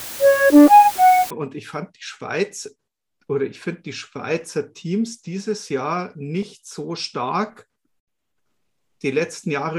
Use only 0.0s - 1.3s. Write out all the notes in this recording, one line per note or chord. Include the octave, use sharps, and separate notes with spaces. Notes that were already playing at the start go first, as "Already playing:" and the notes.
C#5
D4
G#5
F#5